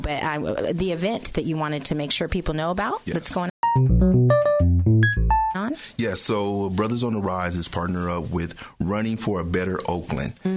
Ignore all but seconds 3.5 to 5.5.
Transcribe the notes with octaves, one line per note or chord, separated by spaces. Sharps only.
A#5
C3
A#1
F#3
B2
D5
D5
F2
A2
G#6
A1
A5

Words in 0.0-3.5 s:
But I, the event that you wanted to make sure people know about that's going